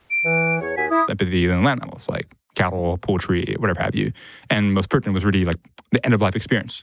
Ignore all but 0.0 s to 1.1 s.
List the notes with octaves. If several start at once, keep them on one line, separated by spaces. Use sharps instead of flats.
D7
E3
E2 C#5
D#2 F#4 G#5 B6
E4 D#6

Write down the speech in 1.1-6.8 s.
empathy than land mammals, like cattle, poultry, whatever have you. And most pertinent was really like the end of life experience.